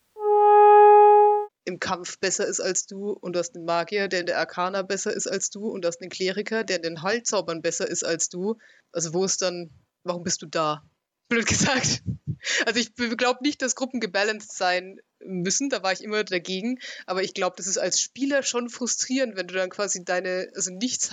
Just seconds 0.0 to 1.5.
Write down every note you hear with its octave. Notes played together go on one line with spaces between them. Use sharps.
G#4